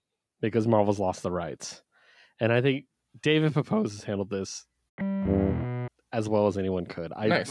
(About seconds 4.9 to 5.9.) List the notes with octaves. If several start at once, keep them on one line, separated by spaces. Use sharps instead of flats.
G3
E2 G2
B2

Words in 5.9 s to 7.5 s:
as well as anyone could. I Nice.